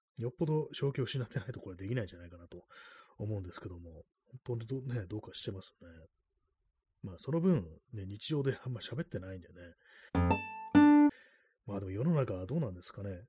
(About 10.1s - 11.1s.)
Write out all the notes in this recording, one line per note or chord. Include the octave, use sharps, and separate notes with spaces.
F2
A5
D4